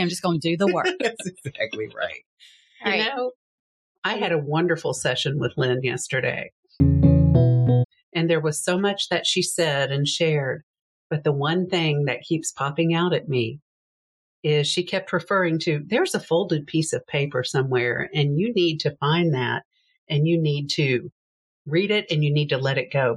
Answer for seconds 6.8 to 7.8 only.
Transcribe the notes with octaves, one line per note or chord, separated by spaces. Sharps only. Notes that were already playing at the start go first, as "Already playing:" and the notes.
Already playing: E2 C#3 E3 C#4
E2 C#3 E3 C#4
B2 B3 E4
B2 B3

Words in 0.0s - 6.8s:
I'm just going to do the work. That's exactly right. You Right. know, I had a wonderful session with Lynn yesterday,